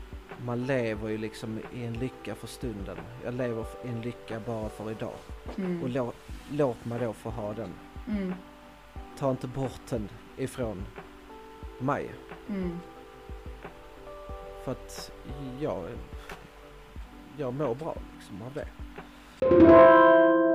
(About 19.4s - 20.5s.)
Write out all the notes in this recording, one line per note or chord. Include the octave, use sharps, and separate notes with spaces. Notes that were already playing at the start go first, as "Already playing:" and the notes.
C5
F4
E4
C5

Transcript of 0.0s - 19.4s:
man lever ju liksom i en lycka för stunden. Jag lever i en lycka bara för idag. Och mm, lå, låt mig då få ha den. mm, Ta inte bort den ifrån mig. mm, För att jag, jag mår bra liksom av det.